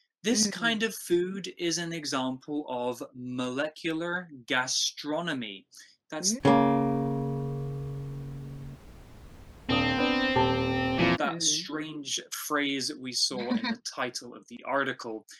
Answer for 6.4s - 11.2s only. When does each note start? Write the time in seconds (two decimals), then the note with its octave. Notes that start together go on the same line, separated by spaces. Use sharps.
6.45 C#3 A#3
9.69 D#1 C4 D4 D#6
9.98 B3 D4
10.35 D#1 G4 A5
10.98 F2 A#2 E3 F3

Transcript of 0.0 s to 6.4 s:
This Mhm. kind of food is an example of molecular gastronomy. That's Mm.